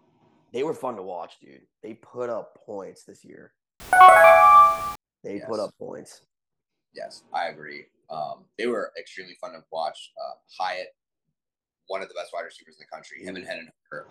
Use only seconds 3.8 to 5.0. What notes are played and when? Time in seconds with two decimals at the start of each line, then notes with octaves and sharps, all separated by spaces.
3.93 F#5
4.01 C#6
4.08 E5
4.16 G#5
4.24 D6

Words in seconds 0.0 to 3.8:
they were fun to watch, dude. They put up points this year.